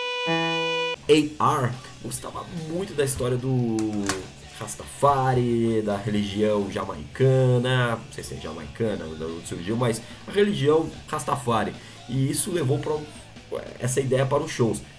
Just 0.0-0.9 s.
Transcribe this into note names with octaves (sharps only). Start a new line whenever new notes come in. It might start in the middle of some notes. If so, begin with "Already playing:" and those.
Already playing: B4
E3